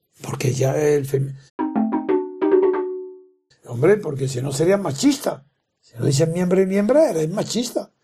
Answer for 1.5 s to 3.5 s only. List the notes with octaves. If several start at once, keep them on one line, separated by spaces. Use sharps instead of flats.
C4 D#4
A3 C4
C4 D#4
D4 F#4
D#4 G4
D4 F#4
D4 F#4
D4 F#4